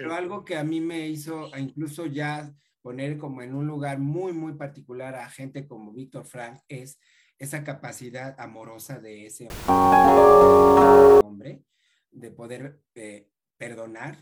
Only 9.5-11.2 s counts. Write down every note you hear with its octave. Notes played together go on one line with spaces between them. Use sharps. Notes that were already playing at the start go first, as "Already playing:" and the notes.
F#2 G5
G#5
C#3 F#3
D5
F#2
C#3 F#3